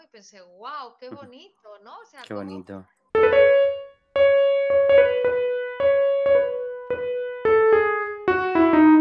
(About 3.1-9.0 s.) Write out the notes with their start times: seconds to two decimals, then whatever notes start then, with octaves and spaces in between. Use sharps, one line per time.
3.15 A4
3.23 B4
3.33 C#5
4.16 C#5
4.70 C#5
4.89 C#5
4.98 B4
5.25 B4
5.80 C#5
6.26 C#5
6.35 B4
6.90 B4
7.45 A4
7.73 G#4
8.28 F#4
8.55 E4
8.73 D#4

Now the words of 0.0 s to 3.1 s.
Y pensé, wow, qué bonito, ¿no? O sea, qué bonito.